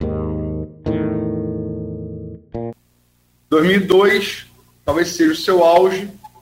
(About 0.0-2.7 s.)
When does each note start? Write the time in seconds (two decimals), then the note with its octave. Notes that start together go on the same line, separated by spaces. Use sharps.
0.01 D#2 G#2 D#3
0.86 E2 A2 D#3
2.54 A#2